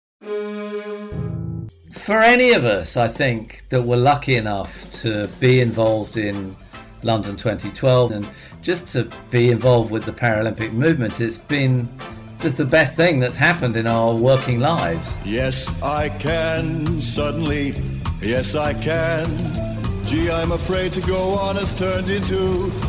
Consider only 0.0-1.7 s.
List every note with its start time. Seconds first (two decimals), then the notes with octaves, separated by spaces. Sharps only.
0.23 G#3
1.12 B1 E2 A2 C3 E3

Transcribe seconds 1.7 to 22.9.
For any of us, I think, that were lucky enough to be involved in London 2012 and just to be involved with the Paralympic movement, it's been just the best thing that's happened in our working lives. Yes, I can, suddenly, yes, I can. Gee, I'm afraid to go on has turned into,